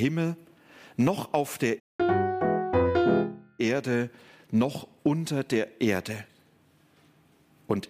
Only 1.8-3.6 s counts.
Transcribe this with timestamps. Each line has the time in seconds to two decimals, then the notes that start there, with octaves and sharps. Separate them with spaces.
1.99 F4
2.08 G2 F#4
2.41 E3 G#3 F#4
2.73 F2 B4
2.95 F4
3.06 C3 E3 G#3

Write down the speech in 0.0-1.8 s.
Himmel, noch auf der